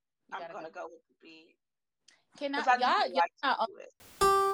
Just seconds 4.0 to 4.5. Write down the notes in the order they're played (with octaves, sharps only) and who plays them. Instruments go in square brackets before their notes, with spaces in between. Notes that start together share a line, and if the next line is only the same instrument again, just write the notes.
[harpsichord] G4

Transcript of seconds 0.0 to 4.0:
You I'm gonna go with the beat. Can I, 'Cause I do y'all, like y'all to not on do it.